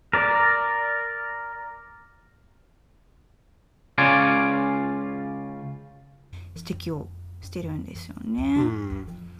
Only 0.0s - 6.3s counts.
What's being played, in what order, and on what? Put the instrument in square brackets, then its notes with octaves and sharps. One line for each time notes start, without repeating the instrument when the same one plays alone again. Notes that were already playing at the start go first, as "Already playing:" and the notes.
[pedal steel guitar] A#4 D5
[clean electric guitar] C#2 C#3 C#4 F4 D5 G#5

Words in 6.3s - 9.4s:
指摘をしてるんですよね。